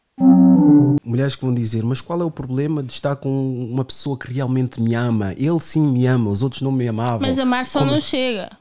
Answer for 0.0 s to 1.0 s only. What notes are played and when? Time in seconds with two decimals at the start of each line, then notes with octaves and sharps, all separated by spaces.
0.20 F#3 C4
0.55 E3 D4
0.67 D3
0.79 C3